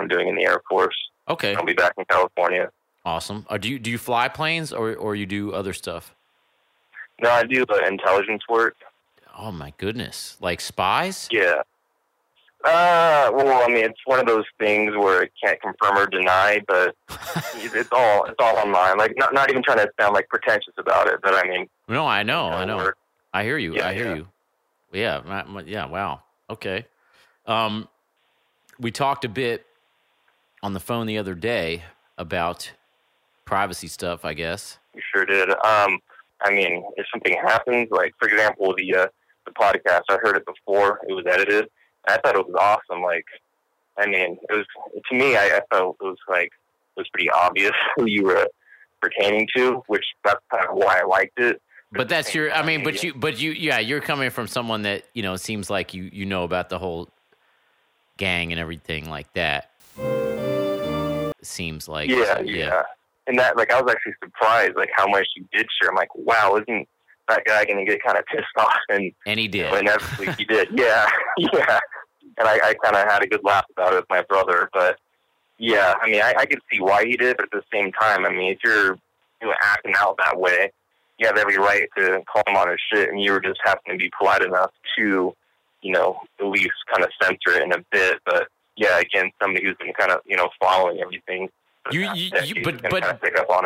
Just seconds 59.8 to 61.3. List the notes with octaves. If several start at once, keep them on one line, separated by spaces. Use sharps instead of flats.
D2 C3 D#3 C5
C3 G3 D4 D5
D#2 D#3 A#3 D4 D5